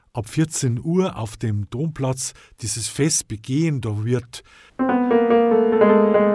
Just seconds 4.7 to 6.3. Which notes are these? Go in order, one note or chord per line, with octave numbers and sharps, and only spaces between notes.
C4
B3
A#3
A#3
A3
A3
G#3
A3
G#3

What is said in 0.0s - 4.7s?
ab 14 Uhr auf dem Domplatz dieses Fest begehen. Da wird